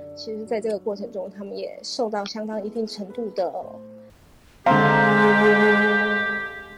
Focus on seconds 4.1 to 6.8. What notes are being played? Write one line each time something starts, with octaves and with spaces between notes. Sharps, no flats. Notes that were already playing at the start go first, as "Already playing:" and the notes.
D3 G#3 C4 G4 F5 A#5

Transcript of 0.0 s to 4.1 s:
其实在这个过程中，他们也受到相当一定程度的，